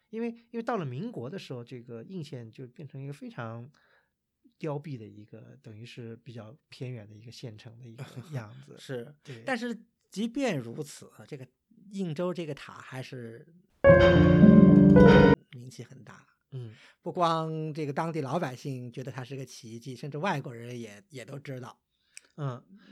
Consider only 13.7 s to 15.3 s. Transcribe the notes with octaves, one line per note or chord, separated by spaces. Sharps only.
C#5
F2 C5
D3
G3
D3
C#3 B4
A#4
B4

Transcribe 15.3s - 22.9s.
名气很大。嗯不光这个当地老百姓觉得它是个奇迹，甚至外国人也也都知道。嗯，